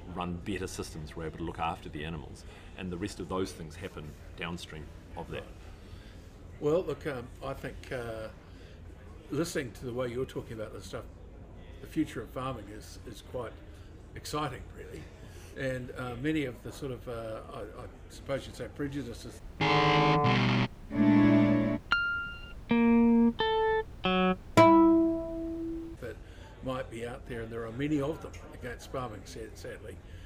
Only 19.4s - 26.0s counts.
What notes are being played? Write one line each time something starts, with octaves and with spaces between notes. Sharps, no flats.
D3 D#3 G#4
B2 G3
A#2 G#3 A3 D4 E4 C#5
F6
A#3
A4
F#3
E4